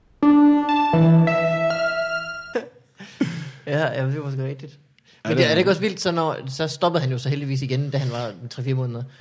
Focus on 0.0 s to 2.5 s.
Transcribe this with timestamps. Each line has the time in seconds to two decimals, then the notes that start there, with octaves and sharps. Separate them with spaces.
0.23 D4
0.69 A5
0.93 E3
1.27 E5
1.70 F6